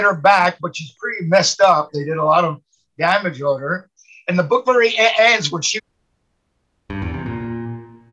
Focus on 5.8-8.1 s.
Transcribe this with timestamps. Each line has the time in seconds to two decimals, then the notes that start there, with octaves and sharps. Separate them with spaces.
6.90 G2
7.02 E2
7.14 C3
7.26 A#2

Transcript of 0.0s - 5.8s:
her back, but she's pretty messed up. They did a lot of damage on her, and the book very ends when she